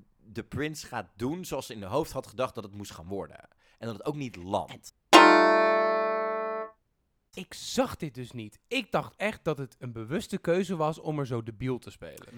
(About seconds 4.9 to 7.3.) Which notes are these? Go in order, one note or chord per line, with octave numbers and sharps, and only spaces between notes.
G3 A3 D#4 F4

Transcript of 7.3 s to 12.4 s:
Ik zag dit dus niet. Ik dacht echt dat het een bewuste keuze was om er zo debiel te spelen.